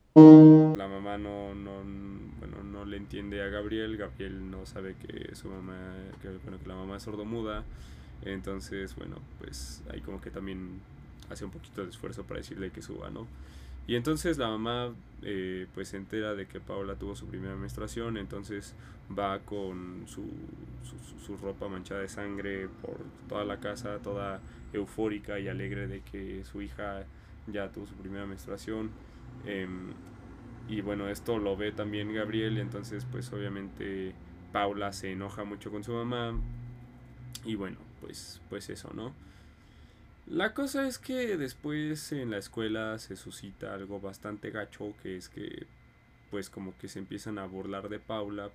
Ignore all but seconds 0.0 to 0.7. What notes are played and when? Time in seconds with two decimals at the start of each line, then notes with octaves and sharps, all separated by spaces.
0.16 D#3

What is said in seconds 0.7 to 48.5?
la mamá no, no, bueno, no le entiende a Gabriel, Gabriel no sabe que su mamá, que, bueno, que la mamá es sordomuda, entonces, bueno, pues ahí como que también hace un poquito de esfuerzo para decirle que suba, ¿no? Y entonces la mamá eh, pues se entera de que Paula tuvo su primera menstruación, entonces va con su, su, ropa manchada de sangre por toda la casa, toda eufórica y alegre de que su hija ya tuvo su primera menstruación. Em, y bueno, esto lo ve también Gabriel entonces pues obviamente Paula se enoja mucho con su mamá. Y bueno, pues, pues eso, ¿no? La cosa es que después en la escuela se suscita algo bastante gacho, que es que pues como que se empiezan a burlar de Paula